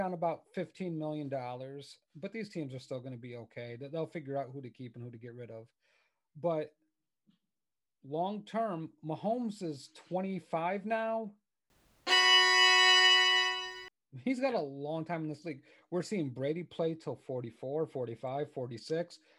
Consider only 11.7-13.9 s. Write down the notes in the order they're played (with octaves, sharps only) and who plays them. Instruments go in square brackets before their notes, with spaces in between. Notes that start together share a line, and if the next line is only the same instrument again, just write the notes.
[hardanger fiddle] F#4 B5